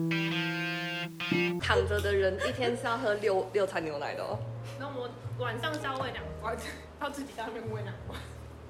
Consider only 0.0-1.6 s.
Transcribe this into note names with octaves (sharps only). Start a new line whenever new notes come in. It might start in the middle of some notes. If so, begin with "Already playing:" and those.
Already playing: E3
G3
F3
F3
F3 G3